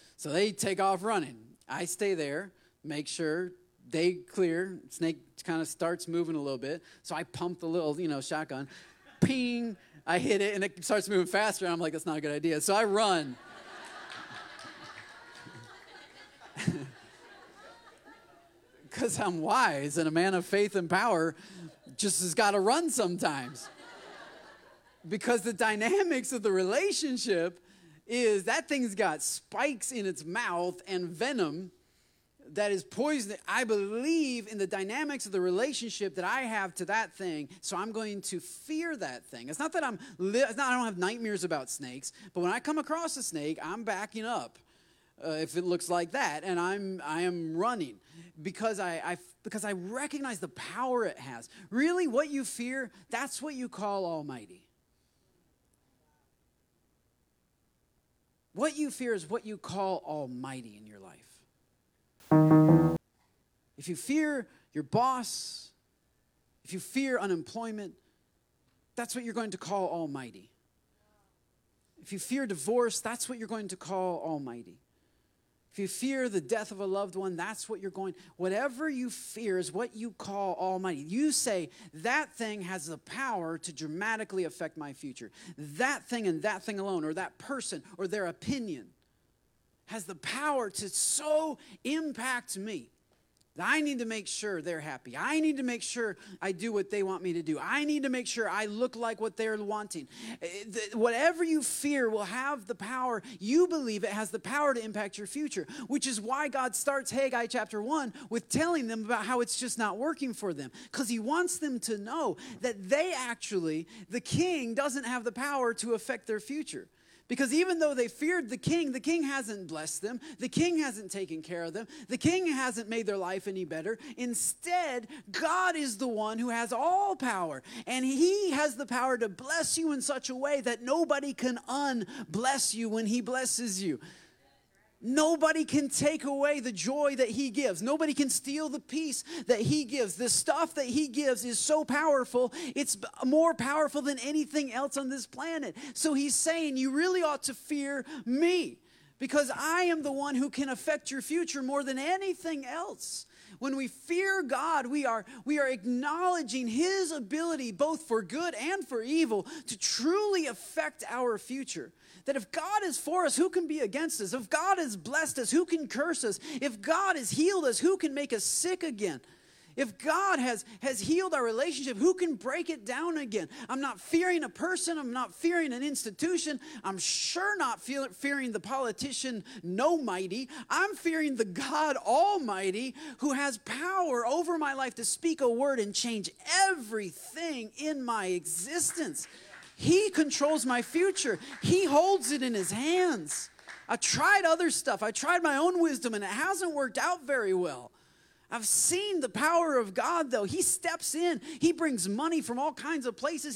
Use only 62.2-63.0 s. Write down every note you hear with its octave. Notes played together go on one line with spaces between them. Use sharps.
D#3
D#3
E2